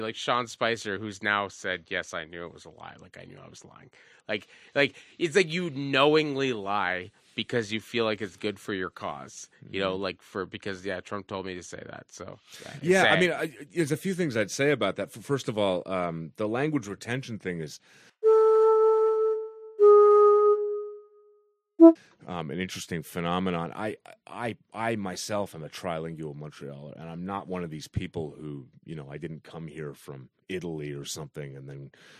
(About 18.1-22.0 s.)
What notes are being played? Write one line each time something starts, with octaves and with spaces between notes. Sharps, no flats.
A4
G#4
E4